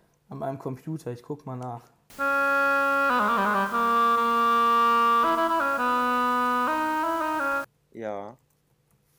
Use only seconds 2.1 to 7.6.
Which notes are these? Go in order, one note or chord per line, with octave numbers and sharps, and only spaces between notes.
C#4
B3
G#3
A#3
G3
G#3
G3
A#3
A#3
E4
E4
E4
C#4
B3
D#4
E4
D#4
C#4